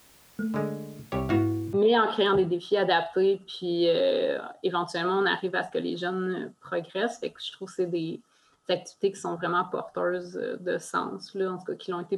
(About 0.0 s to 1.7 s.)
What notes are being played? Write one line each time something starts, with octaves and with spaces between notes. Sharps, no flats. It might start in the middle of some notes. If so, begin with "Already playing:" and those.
A3
D3 G#3
C2 G4 C#5
G#2 B3 E4 F#4 F5